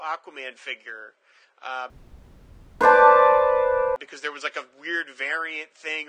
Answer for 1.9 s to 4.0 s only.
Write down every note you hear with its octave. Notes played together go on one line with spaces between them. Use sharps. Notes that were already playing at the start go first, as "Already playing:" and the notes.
B4 C5 D5 A5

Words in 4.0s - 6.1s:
because there was like a weird variant thing